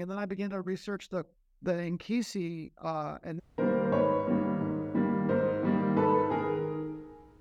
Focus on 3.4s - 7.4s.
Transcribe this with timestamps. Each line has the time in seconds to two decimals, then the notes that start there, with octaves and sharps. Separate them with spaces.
3.58 D#3 G3 A#3 A#4 C5
3.85 C5
3.92 G#2 B4 C#5
4.26 D#3 G3 A#3
4.61 G#2
4.94 D#3 G3 A#3
5.29 G#2 A#4 C5
5.63 D#3 G3 A#3
5.96 G#2 A4 B4
6.30 D#3 G#4 A#4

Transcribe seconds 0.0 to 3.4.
And then I began to research the the Nkisi, uh, and